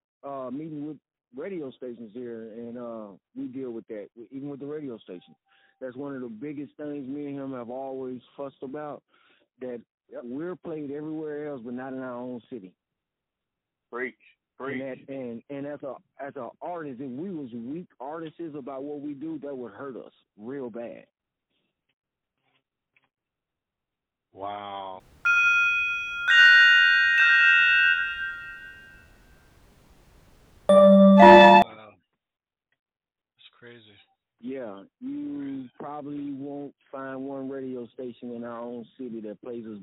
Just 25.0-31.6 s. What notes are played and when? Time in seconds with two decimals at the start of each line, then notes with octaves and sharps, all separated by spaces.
25.25 F6 D#7
26.28 F#6 G6 A#6 F7
27.18 F6 G6 E7
30.69 G3 D5
31.20 F4 F5 A5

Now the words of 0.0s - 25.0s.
uh meeting with radio stations here, and uh we deal with that, even with the radio station. That's one of the biggest things me and him have always fussed about. That we're played everywhere else, but not in our own city. Preach, preach. And, that, and and as a as an artist, if we was weak artists about what we do, that would hurt us real bad. Wow.